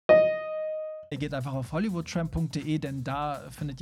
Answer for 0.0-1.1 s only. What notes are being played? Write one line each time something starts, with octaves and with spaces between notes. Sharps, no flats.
D#5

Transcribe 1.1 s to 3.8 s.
ihr geht einfach auf hollywoodtramp.de, denn da findet